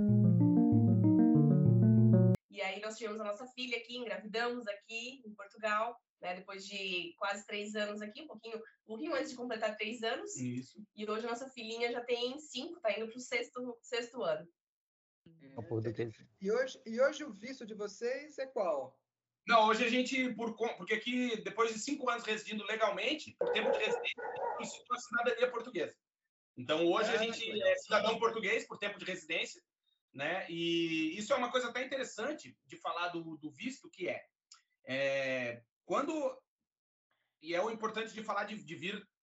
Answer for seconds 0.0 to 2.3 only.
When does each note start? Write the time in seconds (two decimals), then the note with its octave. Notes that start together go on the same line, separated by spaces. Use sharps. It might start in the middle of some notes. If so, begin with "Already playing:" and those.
Already playing: G#3
0.09 A#2
0.24 F3
0.40 D4
0.57 A#3
0.72 A2
0.88 F#3
1.04 D#4
1.19 A#3
1.35 D3
1.51 F#3
1.66 A#2
1.82 A3
1.98 A#2
2.13 F#3